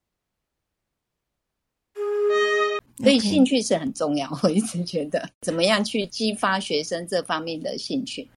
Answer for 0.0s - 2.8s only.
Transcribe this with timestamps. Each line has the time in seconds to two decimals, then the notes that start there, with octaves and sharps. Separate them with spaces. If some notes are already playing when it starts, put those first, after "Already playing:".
1.97 G#4
2.31 D#5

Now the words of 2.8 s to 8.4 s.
所以兴趣是很重要我一直觉得，怎么样去激发学生这方面的兴趣？